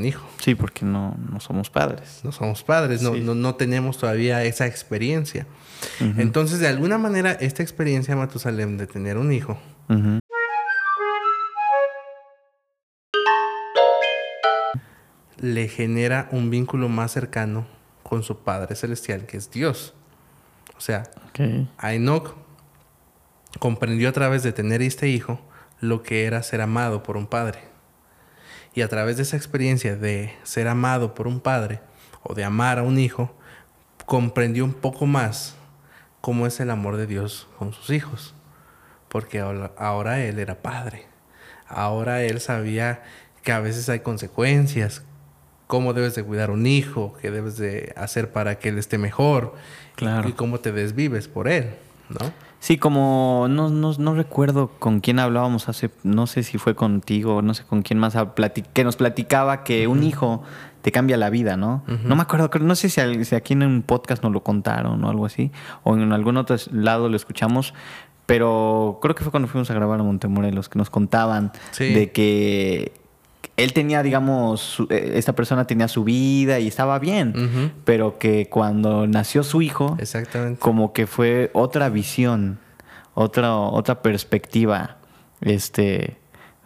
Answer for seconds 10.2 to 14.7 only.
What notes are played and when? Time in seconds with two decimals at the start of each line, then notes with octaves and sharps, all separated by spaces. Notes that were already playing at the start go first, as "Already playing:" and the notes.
10.31 A#4
10.49 G#5
10.67 G6
10.83 D6
10.99 G#4
11.22 E6
11.56 G#5
11.71 C#5
13.14 G#4 D#6 G6 F7 G7
13.26 A5 C6 C#6 A6 A#6
13.75 A4 B4 C#5 D#5 F5 A#5
14.01 G#6 C7 D#7 G7
14.43 A4 E5 G5 E6 F#6 G7